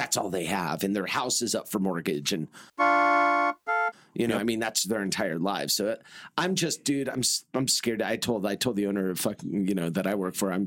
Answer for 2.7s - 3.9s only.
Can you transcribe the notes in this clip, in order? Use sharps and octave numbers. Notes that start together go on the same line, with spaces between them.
D4 F4 C#6
A4 F5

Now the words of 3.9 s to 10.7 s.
You know, I mean, that's their entire lives. So I'm just, dude, I'm I'm scared. I told I told the owner of fucking, you know, that I work for, I'm